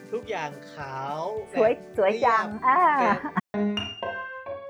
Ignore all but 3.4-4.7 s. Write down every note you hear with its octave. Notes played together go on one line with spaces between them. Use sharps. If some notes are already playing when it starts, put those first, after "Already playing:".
G#3
F7
C5
C#5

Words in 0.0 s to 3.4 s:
ทุกอย่างขาวสวยสวยจังอ่าเป็น